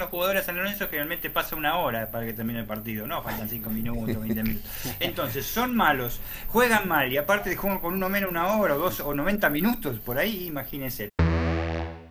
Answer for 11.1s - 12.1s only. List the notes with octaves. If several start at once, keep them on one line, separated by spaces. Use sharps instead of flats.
E2